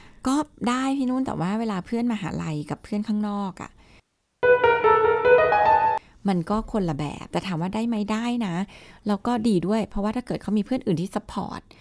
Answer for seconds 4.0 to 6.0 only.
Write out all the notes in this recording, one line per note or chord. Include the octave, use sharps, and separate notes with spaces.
B4
A#4
A4
A#4
B4
D#5
G#5
A5